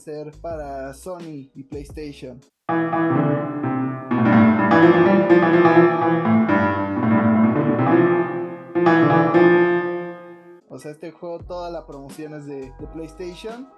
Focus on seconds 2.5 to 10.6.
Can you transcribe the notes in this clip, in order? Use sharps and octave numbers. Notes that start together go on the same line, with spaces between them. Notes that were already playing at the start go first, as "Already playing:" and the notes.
E3
E3
C3
D3
C3
B2
A2
G2
A2
G2
E3
F3
F3
G3
F3
E3
F3
E3
F3
E3
A2
G2
B2
A2
G2
A2
A2
B2
D3
B2
C3
E3
F3
F3
E3
D3
E3
F3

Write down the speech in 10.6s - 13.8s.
O sea, este juego toda la promoción es de, de PlayStation.